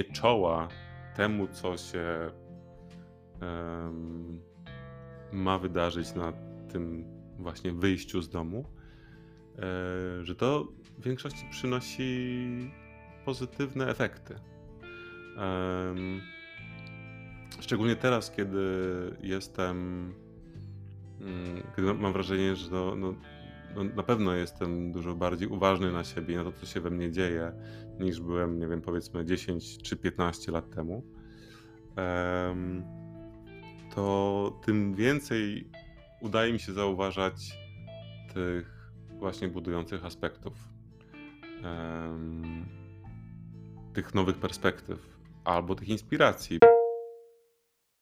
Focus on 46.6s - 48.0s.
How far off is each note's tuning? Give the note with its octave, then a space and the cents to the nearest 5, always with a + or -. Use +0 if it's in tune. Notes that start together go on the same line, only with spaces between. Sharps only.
A#4 +0 F5 +0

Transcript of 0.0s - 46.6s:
czoła temu, co się um, ma wydarzyć na tym właśnie wyjściu z domu, e, że to w większości przynosi pozytywne efekty. Um, szczególnie teraz, kiedy jestem Mm, mam wrażenie, że no, no, na pewno jestem dużo bardziej uważny na siebie, na to, co się we mnie dzieje, niż byłem, nie wiem, powiedzmy 10 czy 15 lat temu. To tym więcej udaje mi się zauważać tych właśnie budujących aspektów, tych nowych perspektyw albo tych inspiracji,